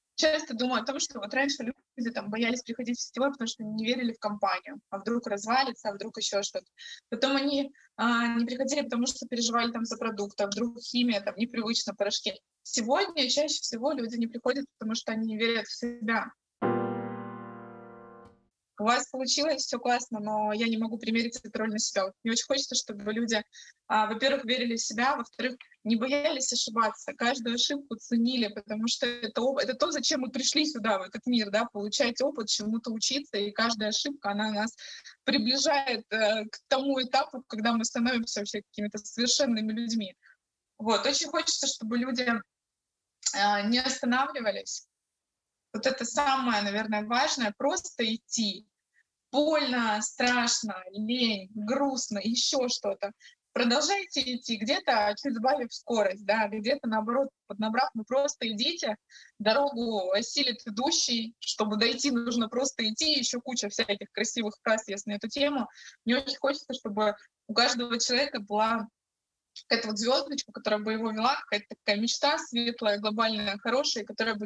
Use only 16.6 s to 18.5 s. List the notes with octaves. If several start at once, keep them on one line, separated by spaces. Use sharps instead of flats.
A#2 G3 B3 F4